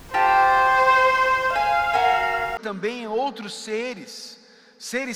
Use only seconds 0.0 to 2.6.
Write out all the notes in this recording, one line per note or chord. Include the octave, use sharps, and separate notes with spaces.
F4 G4 C5 A5
F5 G#5
F#4 A#4 G#5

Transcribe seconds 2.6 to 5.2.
também outros seres, seres